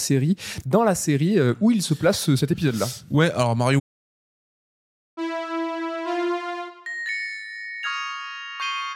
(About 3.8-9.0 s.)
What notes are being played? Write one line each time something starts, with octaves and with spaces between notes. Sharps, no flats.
E4
F4
A#6
A6 A#6 C#7
C#6 D#6 F6 G#6 F7
C#6 G6 C7 D#7 G7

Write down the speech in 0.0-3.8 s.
série dans la série euh, où il se place euh, cet épisode là Ouais, alors Mario